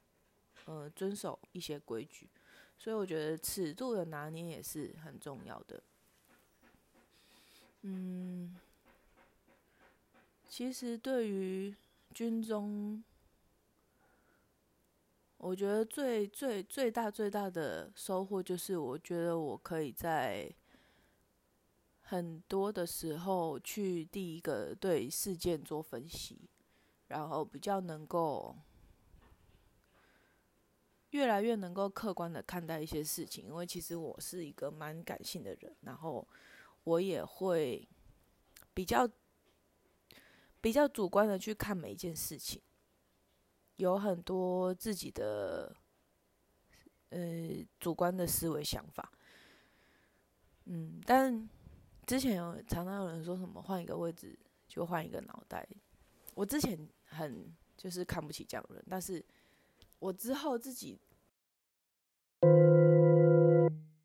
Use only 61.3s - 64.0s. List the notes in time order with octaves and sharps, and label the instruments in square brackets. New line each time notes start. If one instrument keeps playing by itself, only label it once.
[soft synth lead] D#3 [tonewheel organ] F4 B4 [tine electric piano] C5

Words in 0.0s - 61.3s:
呃，遵守一些规矩，所以我觉得尺度的拿捏也是很重要的。嗯，其实对于军中。我觉得最最最大最大的收获就是，我觉得我可以在很多的时候去第一个对事件做分析，然后比较能够越来越能够客观的看待一些事情。因为其实我是一个蛮感性的人，然后我也会比较比较主观的去看每一件事情。有很多自己的呃主观的思维想法，嗯，但之前有常常有人说什么换一个位置就换一个脑袋，我之前很就是看不起这样的人，但是我之后自己